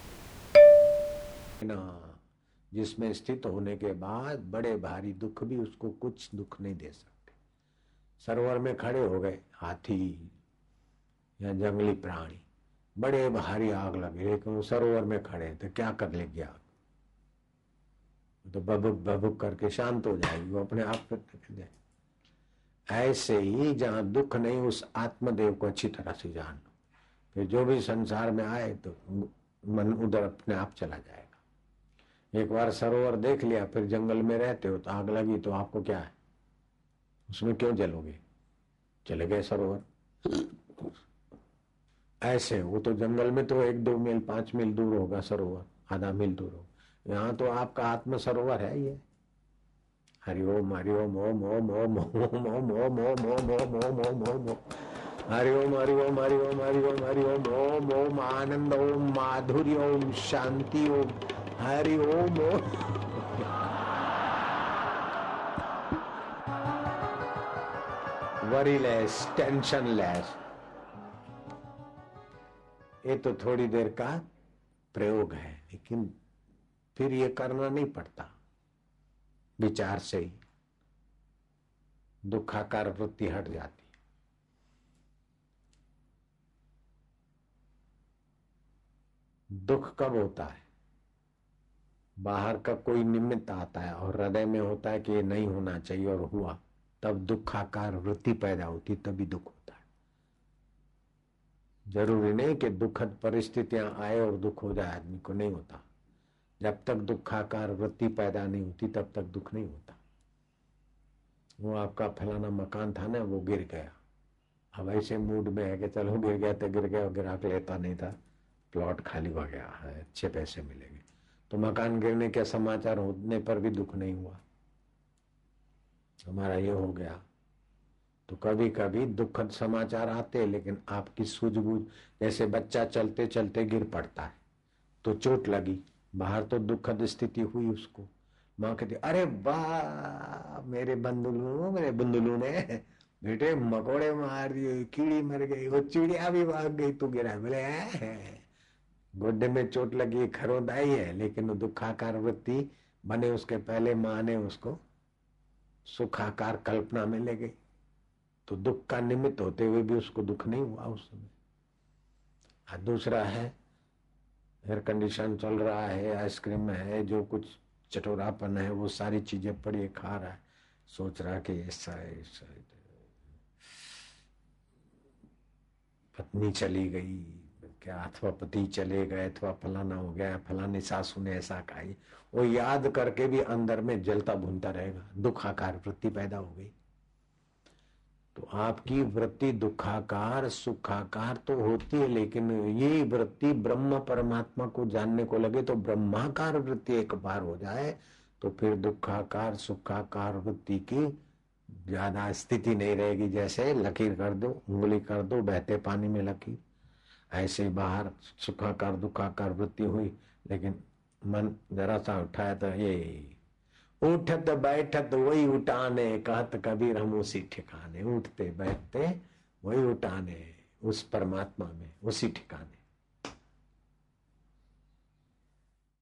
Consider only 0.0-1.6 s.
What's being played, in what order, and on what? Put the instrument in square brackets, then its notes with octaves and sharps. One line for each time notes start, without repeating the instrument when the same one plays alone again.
[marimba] D5